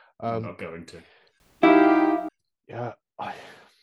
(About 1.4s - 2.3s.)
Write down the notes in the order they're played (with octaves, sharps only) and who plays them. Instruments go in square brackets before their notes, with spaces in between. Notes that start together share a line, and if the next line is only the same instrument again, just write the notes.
[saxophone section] F#3 F#4 G4 [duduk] D#4 [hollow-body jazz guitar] E4 [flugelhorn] F5